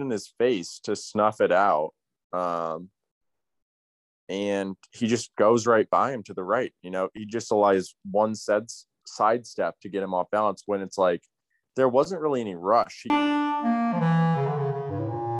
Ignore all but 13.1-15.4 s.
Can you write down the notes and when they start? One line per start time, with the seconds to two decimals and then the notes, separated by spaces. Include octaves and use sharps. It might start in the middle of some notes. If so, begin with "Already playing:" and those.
Already playing: D4
13.63 A#3
13.92 F3
14.00 E3
14.36 C#3
14.47 D3
14.57 C#3
14.72 C#3
14.90 G2
15.00 A2
15.08 A#2